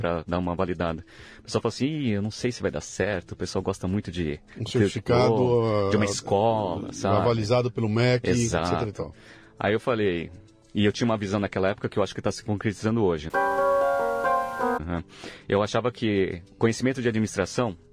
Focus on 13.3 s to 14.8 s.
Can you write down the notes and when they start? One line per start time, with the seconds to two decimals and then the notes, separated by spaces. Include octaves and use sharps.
13.34 G3 C#4 B4 G5
13.58 C#4
13.81 F5
13.99 A#3
14.24 C5 F5 G5
14.59 A#3 B3 C5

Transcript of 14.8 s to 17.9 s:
Né? Eu achava que conhecimento de administração